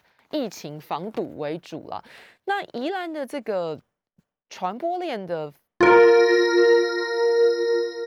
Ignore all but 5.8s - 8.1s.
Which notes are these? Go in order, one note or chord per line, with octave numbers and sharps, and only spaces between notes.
F4 A#4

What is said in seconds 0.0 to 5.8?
疫情防堵为主啦。那宜兰的这个传播链的